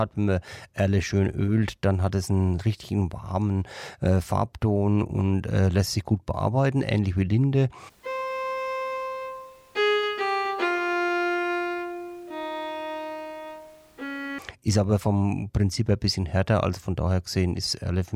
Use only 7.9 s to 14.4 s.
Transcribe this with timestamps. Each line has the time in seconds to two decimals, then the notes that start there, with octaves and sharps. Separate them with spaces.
8.05 C5
9.75 G#4
10.18 G4
10.59 F4
12.30 D#4
13.99 C#4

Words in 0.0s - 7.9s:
hat. Wenn man Erle schön ölt, dann hat es einen richtigen warmen äh, Farbton und äh, lässt sich gut bearbeiten, ähnlich wie Linde,